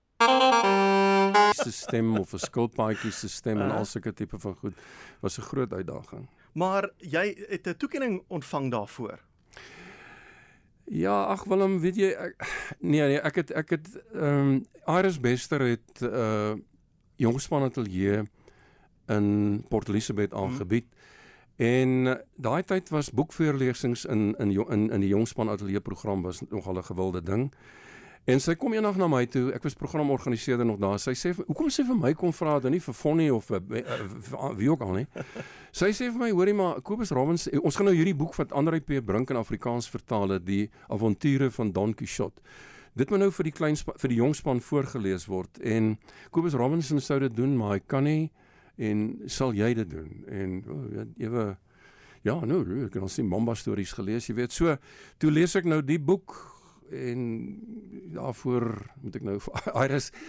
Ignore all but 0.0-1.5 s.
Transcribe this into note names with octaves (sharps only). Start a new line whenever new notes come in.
A#3
C4
C4
A#3
G3
G#3